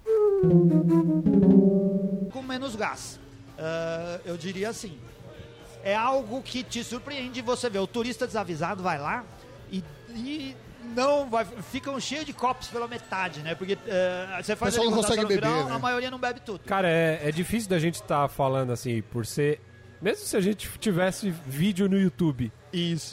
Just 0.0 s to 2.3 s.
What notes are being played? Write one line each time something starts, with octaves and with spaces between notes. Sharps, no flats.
A4
G#4
G4
E3 F#4
F3 F4
D#4
E4
D#4
G#3 C#4
G3
F#3 C4
G3